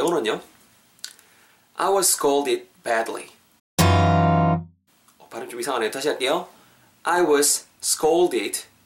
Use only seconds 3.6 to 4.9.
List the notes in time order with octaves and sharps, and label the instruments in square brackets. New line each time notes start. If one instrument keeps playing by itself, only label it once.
[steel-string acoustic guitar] F#2 E3 D#4 F4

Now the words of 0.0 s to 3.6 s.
영어는요. I was scolded badly.